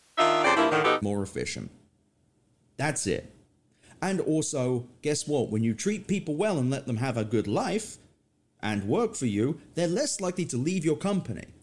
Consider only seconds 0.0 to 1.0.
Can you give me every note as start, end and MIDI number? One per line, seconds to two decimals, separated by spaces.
0.18 0.44 51
0.18 0.44 62
0.18 0.44 63
0.18 0.44 65
0.18 0.44 76
0.44 0.52 41
0.44 0.52 49
0.44 0.52 67
0.44 0.52 72
0.44 0.52 74
0.56 0.66 43
0.56 0.66 53
0.56 0.66 55
0.56 0.66 58
0.56 0.66 64
0.71 0.82 45
0.71 0.82 50
0.71 0.82 51
0.84 0.94 47
0.84 0.94 53
0.84 0.94 59
0.84 0.94 63
0.84 0.94 67
0.84 0.94 69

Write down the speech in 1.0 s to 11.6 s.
more efficient. That's it. And also, guess what? When you treat people well and let them have a good life and work for you, they're less likely to leave your company.